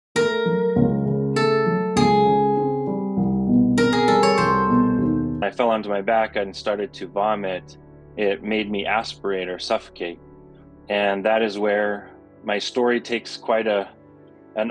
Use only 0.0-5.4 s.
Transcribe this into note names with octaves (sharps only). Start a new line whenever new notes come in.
A3 A#4
F#3
C#2
C#3
A3 A4
F#3
C#2 G#4
C#3
C4
G3
C2
B2
C4 A#4
G#4
G3 A4
C#5
C2 C5
B2
D#2